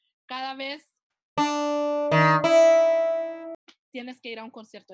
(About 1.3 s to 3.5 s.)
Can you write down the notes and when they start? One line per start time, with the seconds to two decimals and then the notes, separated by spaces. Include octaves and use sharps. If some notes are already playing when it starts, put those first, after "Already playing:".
1.38 D4
2.12 D#3
2.44 E4